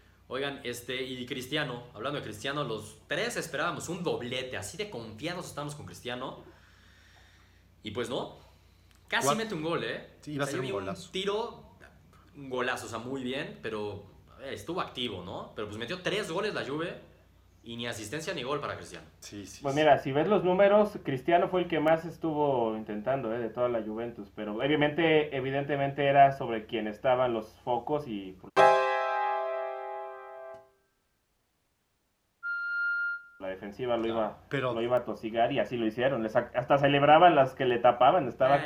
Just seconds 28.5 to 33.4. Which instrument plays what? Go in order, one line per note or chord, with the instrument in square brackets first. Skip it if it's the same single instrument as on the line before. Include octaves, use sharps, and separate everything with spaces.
[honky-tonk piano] G4 C5 D#5 E5 G#5
[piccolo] F6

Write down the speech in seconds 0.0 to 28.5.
Oigan, este, y Cristiano, hablando de Cristiano, los tres esperábamos un doblete, así de confiados estamos con Cristiano. Y pues no, casi mete un gol, ¿eh? Sí, iba a O sea, ser un golazo. tiro, un golazo, o sea, muy bien, pero eh, estuvo activo, ¿no? Pero pues metió tres goles la Juve y ni asistencia ni gol para Cristiano. Sí, sí. Pues sí. mira, si ves los números, Cristiano fue el que más estuvo intentando ¿eh? de toda la Juventus, pero obviamente, evidentemente era sobre quien estaban los focos y por